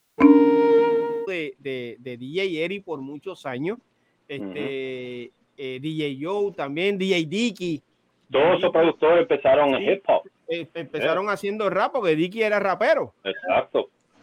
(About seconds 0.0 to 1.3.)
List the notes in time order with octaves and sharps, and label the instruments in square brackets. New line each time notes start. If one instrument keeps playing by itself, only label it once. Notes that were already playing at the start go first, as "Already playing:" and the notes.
[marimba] C#4 D4 [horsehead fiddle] A#4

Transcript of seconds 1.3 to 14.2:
de, de, de DJ Jerry por muchos años. Este, eh, DJ Joe también, DJ Dicky. Todos esos productores empezaron en hip hop. eh, empezaron haciendo rap porque Dicky era rapero. Exacto.